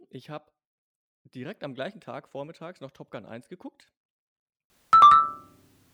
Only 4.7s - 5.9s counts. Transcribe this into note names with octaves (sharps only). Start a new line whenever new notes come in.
E6
D6
E6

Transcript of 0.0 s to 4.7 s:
Ich habe direkt am gleichen Tag vormittags noch Top Gun 1 geguckt.